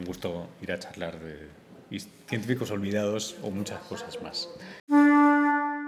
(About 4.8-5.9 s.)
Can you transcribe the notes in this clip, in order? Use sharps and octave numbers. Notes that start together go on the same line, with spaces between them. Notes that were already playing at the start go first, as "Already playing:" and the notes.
D4